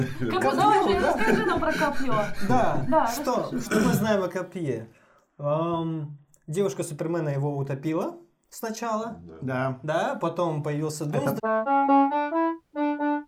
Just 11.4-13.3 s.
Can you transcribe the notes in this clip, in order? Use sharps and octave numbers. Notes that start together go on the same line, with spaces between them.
A3
C#4
C#4
D4
E4
D4
D4